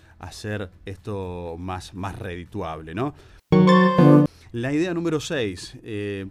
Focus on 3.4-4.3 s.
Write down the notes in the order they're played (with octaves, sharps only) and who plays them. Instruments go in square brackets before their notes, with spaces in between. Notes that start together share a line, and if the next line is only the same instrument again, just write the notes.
[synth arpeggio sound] D#3 C#6 [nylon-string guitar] F#3
[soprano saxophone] C5 [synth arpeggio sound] C#6 A6
[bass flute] D3 [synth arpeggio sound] F3 [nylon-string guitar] B3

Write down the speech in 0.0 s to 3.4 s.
hacer esto más, más redituable. ¿no?